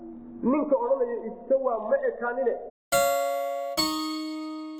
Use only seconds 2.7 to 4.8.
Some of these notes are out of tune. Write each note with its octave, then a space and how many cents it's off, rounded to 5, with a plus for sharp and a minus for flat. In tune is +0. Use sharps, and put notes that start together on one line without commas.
C#4 +15 F5 -20
D#4 +0 C#6 -15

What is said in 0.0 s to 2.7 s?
ninka odhanaya istawaa ma ekaanine